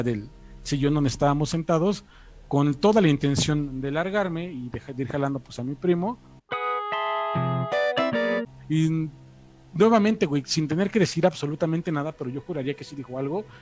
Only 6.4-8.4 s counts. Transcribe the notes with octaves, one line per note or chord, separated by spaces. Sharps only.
G#4 B4 F#5 D#6
E5 A5 C6
C3 F3
B4 D5 F#5
C4 E4 D5 E5
F#3 A#3 B3 G#4 A#4 D5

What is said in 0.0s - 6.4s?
del sillón donde estábamos sentados, con toda la intención de largarme y de ir jalando pues a mi primo,